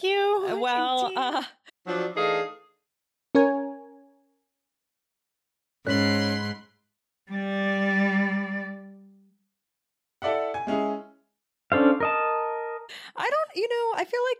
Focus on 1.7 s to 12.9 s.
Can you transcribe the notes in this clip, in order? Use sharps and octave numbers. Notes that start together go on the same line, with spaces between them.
F3 F#3 D4
E3 A3 D4 D#4 G#4 F5
C#4 A#4 C#5 G#5
G#2 C#4 B5 C6 F#6 B6 F#7
G3 D5
E4 A4 D5 E5 F#5
G#5
G#3 C#4 E4 G#4
C#4 D4 A4 C5 F5
A#4 D#5 A5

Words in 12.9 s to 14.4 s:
I don't, you know, I feel like